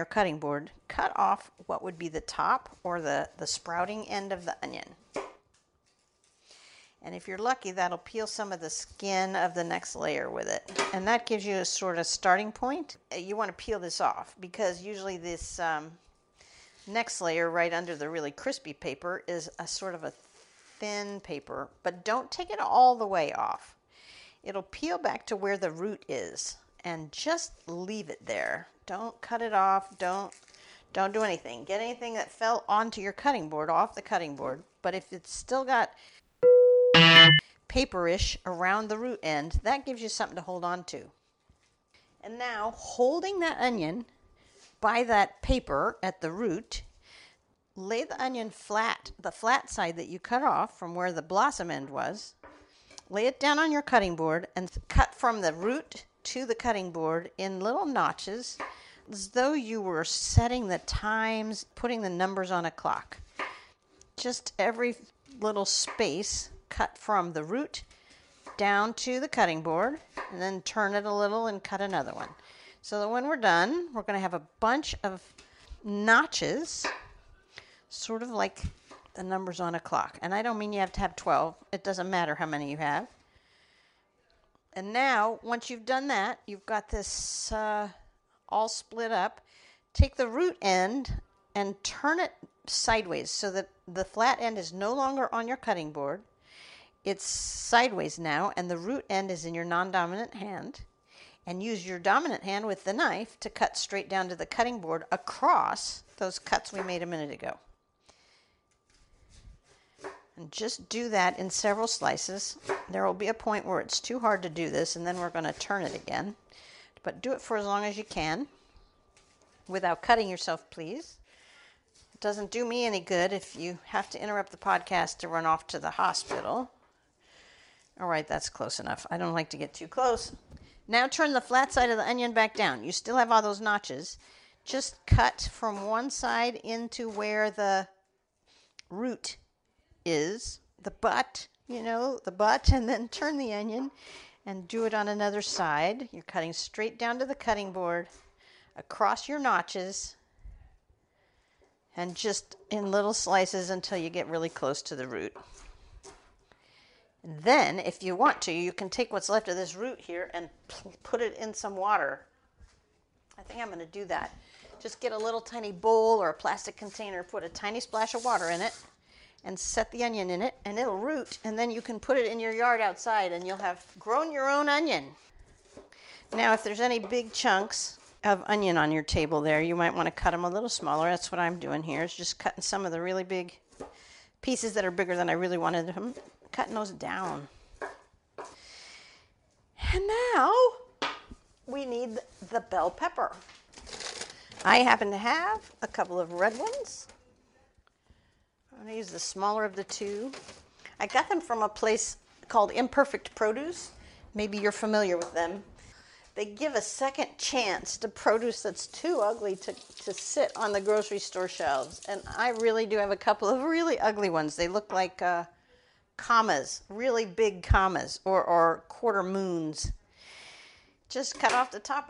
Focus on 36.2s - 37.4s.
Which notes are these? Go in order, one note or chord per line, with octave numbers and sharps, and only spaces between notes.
B4
E3
A6 C7 F#7